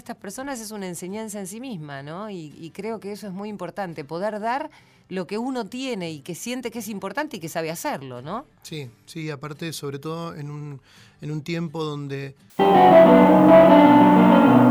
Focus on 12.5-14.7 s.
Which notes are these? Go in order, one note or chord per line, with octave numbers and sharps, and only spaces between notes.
F#2 G4
C#3 F#4
F#3 E4
B3 D4
F#2
D#4
C#3
E4
F#3
C#4 D4
B2
F#3
A#3
C#4
B2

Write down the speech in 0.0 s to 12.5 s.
estas personas es una enseñanza en sí misma, ¿no? Y, creo que eso es muy importante, poder dar lo que uno tiene y que siente que es importante y que sabe hacerlo, ¿no? Sí, sí, aparte, sobre todo en un, en un tiempo donde